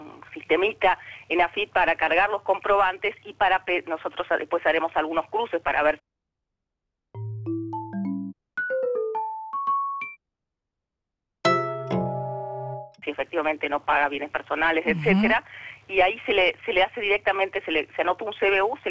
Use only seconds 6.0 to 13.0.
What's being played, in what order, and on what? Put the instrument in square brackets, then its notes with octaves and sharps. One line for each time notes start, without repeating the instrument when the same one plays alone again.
[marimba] A2
E4
A5
G3
C#4
[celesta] F#6
C5
B4
A4
A5
C#6
C#6
D7
[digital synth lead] C3 [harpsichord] F3 [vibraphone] G#4 [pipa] E5
[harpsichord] B1 F2 [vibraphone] D5 D#5 G#5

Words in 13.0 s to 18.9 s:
si efectivamente no paga bienes personales, etcétera, y ahí se le, se le hace directamente, se, le, se anota un CBU, se